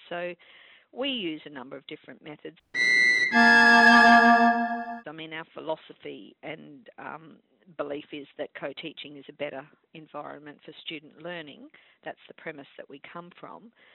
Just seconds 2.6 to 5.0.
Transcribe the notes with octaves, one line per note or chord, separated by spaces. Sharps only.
B6 C7
A#3 A5 G#6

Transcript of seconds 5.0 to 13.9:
I mean, our philosophy and um, belief is that co-teaching is a better environment for student learning. That's the premise that we come from.